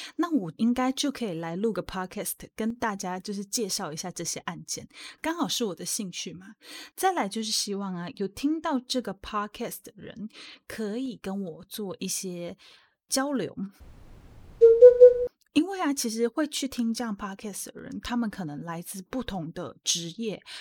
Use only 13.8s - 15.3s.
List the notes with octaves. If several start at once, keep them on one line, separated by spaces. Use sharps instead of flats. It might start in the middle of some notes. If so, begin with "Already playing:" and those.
A#4
B4
B4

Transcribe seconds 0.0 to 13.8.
那我应该就可以来录个 podcast，跟大家就是介绍一下这些案件，刚好是我的兴趣嘛。再来就是希望啊，有听到这个 podcast 的人，可以跟我做一些交流。